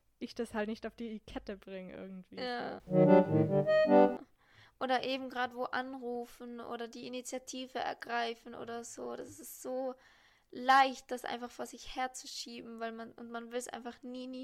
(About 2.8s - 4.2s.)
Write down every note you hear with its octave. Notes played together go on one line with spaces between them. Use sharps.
D#3 F#3
F#3 G3 D4
A2 D#3
D3 G3
D#5
G3 B3 D4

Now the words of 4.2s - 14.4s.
So. Oder eben gerade wo anrufen oder die Initiative ergreifen oder so. Das ist so leicht, das einfach vor sich herzuschieben, weil man und man will es einfach nie, nie,